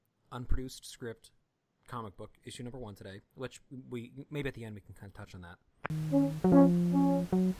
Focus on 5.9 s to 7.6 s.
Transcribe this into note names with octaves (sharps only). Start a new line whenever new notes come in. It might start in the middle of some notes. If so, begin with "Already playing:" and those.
Already playing: D#3
C#4
F#3
F3 C#4
C#4
F#3